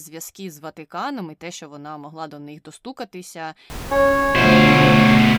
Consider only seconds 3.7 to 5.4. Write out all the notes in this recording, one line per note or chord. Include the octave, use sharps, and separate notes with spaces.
C#4 C#5
D2 B2 F3 C5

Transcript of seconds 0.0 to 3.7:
зв'язки з Ватиканом, і те, що вона могла до них достукатися